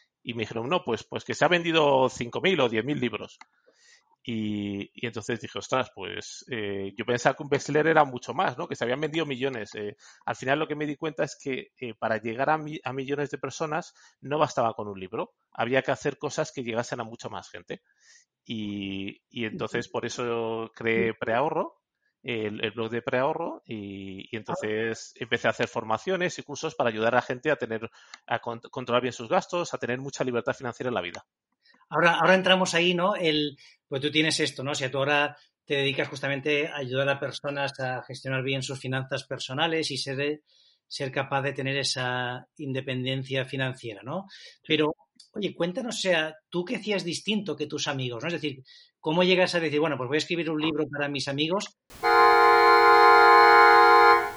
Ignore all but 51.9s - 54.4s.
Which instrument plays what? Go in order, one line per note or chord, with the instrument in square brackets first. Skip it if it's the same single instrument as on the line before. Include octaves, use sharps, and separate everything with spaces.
[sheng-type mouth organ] F4 G#4 A#4 F#5 C6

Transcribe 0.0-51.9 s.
Y me dijeron, no, pues, pues que se ha vendido 5.000 o 10.000 libros. Y, entonces dije, ostras, pues eh, yo pensaba que un bestseller era mucho más, ¿no? Que se habían vendido millones. Eh, al final lo que me di cuenta es que eh, para llegar a, a, millones de personas no bastaba con un libro, había que hacer cosas que llegasen a mucha más gente. Y, y entonces por eso creé Preahorro, el, el blog de Preahorro, y, y, entonces empecé a hacer formaciones y cursos para ayudar a la gente a tener, a controlar bien sus gastos, a tener mucha libertad financiera en la vida. Ahora, ahora entramos ahí, ¿no? El, pues tú tienes esto, ¿no? Si tú ahora te dedicas justamente a ayudar a personas a gestionar bien sus finanzas personales y ser, ser capaz de tener esa independencia financiera, ¿no? Pero, oye, cuéntanos, o sea, ¿tú qué hacías distinto que tus amigos, ¿no? Es decir, ¿cómo llegas a decir, bueno, pues voy a escribir un libro para mis amigos?